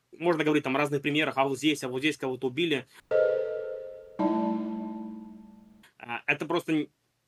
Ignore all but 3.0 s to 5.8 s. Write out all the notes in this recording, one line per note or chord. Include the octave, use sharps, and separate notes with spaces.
G#4 A4 B4 C5 D#5
G3 A3 D#4 E4 D5 A5